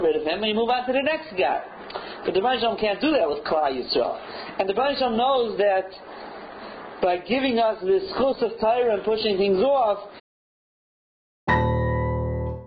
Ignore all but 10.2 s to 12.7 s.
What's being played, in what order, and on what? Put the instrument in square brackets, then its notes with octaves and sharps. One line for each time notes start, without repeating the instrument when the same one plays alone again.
[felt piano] D#1 A5 B5 A#6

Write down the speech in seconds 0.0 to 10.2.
rid of him and move on to the next guy. But the Rebbeinu can't do that with Klal Yisrael. And the Rebbeinu knows that by giving us this chus of Torah and pushing things off,